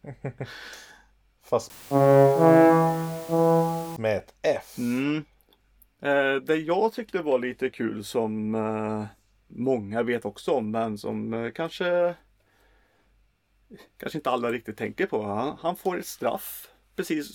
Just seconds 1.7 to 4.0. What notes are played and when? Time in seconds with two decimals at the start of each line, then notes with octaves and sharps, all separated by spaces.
1.92 C#3
2.37 E3
3.30 E3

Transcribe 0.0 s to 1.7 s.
Fast